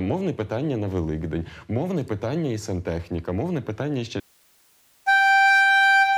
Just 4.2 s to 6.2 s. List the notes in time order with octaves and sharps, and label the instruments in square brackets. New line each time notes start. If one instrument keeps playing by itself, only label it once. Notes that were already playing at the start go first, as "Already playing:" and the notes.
[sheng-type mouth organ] G5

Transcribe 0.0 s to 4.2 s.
мовне питання на Великдень, мовне питання і сантехніка, мовне питання ще